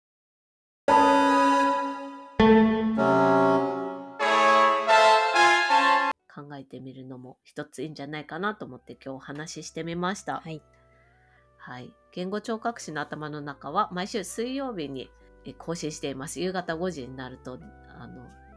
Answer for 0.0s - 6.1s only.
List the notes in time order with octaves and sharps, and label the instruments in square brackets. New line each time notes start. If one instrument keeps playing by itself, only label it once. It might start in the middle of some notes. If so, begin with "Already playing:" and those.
[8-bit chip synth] C#4 [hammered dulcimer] B4 D#5 [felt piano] C#5 A5
[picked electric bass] A3
[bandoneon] C3 F#3 C#4
[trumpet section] A3 E4 G#4 C#5
A4 C5 E5 F5 A5
F4 G#5
C#4 C5 A5